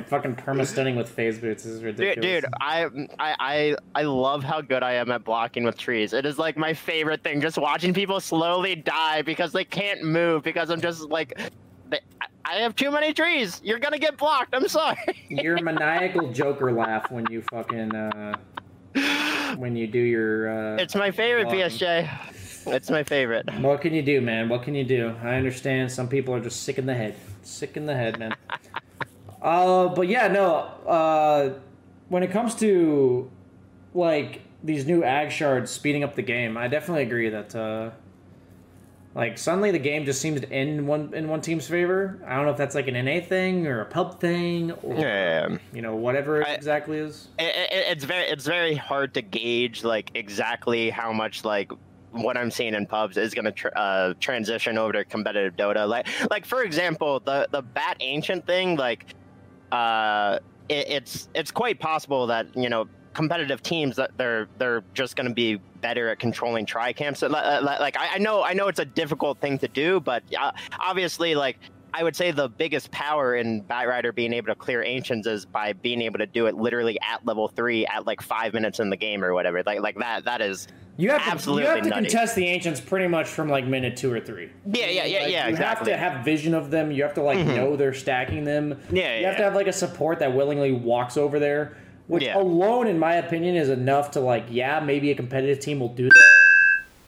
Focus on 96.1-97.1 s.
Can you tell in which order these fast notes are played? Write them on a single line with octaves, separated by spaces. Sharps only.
G6 E7 G#6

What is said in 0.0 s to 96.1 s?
Fucking permastunning with phase boots is ridiculous. Dude, dude, I, I, I, I love how good I am at blocking with trees. It is like my favorite thing. Just watching people slowly die because they can't move because I'm just like, they, I- have too many trees. You're gonna get blocked. I'm sorry. Your maniacal Joker laugh when you fucking uh, when you do your. Uh, It's my favorite, Blocking. BSJ. It's my favorite. what can you do, man? What can you do? I understand some people are just sick in the head. Sick in the head, man. uh, but yeah, no. Uh, when it comes to like these new ag shards speeding up the game, I definitely agree that uh, like suddenly the game just seems to end one in one team's favor. I don't know if that's like an NA thing or a pub thing or Yeah. you know whatever it I- exactly is. it, it, it's very it's very hard to gauge like exactly how much like what I'm seeing in pubs is going to tr- uh, transition over to competitive Dota. Like like for example, the the Bat Ancient thing, like uh, it, it's it's quite possible that you know competitive teams that they're they're just going to be better at controlling tri camps. Like I know I know it's a difficult thing to do, but uh, obviously like. I would say the biggest power in Batrider being able to clear ancients is by being able to do it literally at level three at like five minutes in the game or whatever. Like like that that is You have to, you have to nutty. contest the ancients pretty much from like minute two or three. Yeah, yeah, yeah, Like, yeah, you exactly. Mm-hmm. have to have vision of them. You have to like know they're stacking them. Yeah, you have to have like a support that willingly walks over there, which Yeah. alone, in my opinion, is enough to like, yeah, maybe a competitive team will do